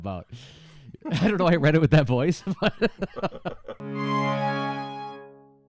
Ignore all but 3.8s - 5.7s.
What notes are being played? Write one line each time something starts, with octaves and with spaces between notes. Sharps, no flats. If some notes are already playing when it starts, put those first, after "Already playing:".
Already playing: C#3 G#3 C#4
C6
G#5
G#5